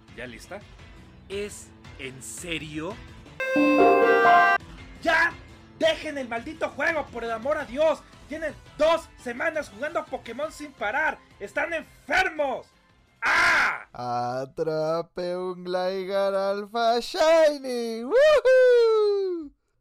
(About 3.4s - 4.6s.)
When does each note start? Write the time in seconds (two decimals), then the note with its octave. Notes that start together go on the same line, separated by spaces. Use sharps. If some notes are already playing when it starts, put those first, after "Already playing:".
Already playing: C5
3.56 D4
3.78 G4 A#4 F5
4.02 G4 A#4
4.25 F5 C6